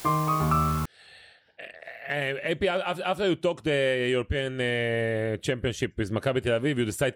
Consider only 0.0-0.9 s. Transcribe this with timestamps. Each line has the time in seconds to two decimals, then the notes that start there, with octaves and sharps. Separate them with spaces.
0.05 D#3 C6 D6
0.27 C#6 D#6
0.40 D#2
0.51 D6 E6